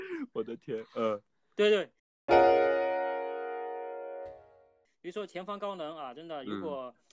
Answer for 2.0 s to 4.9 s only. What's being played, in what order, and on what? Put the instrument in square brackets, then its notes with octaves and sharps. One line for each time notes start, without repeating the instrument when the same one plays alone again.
[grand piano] C#4 F4 G#4 A#4 D#5 F#5